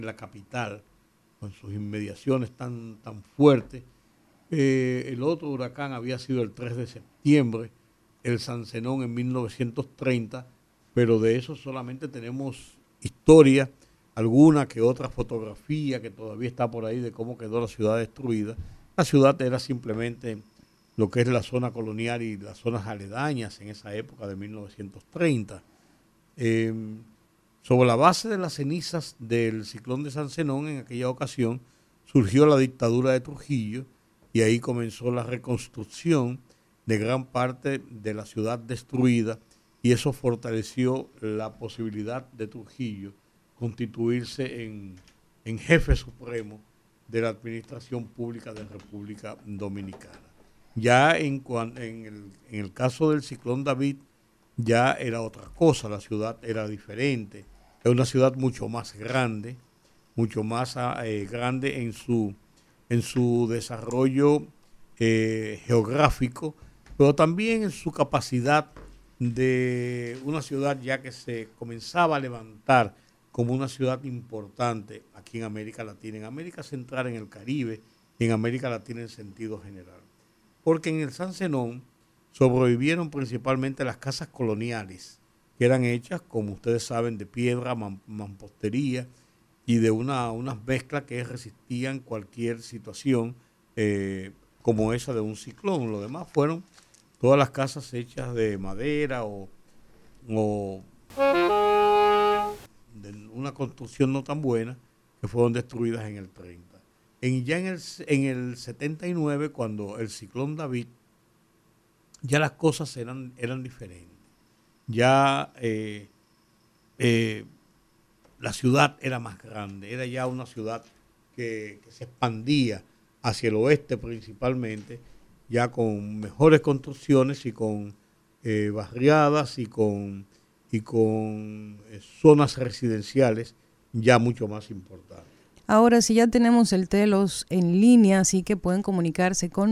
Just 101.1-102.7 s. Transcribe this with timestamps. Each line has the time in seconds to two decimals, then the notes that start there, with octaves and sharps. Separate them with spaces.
101.19 C#4
101.33 F3 F4
101.48 G#3 G#4